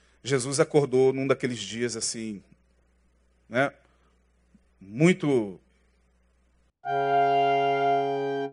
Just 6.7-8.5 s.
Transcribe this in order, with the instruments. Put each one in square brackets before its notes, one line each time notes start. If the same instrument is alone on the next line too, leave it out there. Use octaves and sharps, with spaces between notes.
[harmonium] C#3 G5 [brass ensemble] F5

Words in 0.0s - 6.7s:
Jesus acordou num daqueles dias assim, né? Muito